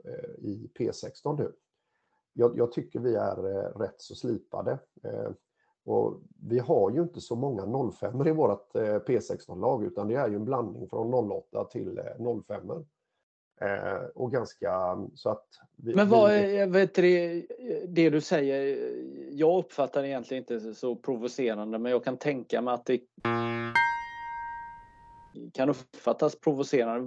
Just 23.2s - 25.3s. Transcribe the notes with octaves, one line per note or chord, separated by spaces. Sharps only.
A#2
A#5 G6 C7